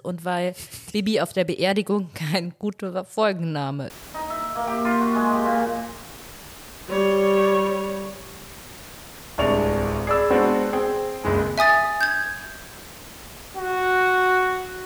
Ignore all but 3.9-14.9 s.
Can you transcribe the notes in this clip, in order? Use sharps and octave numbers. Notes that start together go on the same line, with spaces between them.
D#4
E5
A#3
G4
F4
F#4
G#3
G4
A#2
G3 C#5
D1 C2 G#3 D4 C#6 F7
G#4 D5 B5 E6
G#3 B3 C4 D4 F#4
C4 G#4 G5
F#1 C#2 C#3 G#3 G#5
E5 G#5 D#6 A6
G6 G#6
F#4